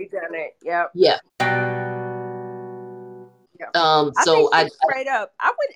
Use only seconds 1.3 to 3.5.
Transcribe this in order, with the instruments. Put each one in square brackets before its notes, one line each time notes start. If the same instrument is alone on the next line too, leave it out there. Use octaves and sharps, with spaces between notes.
[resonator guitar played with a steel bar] B2 F#3 G3 D5 G5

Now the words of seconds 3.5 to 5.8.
Yep. Um. So I, I straight up, I would.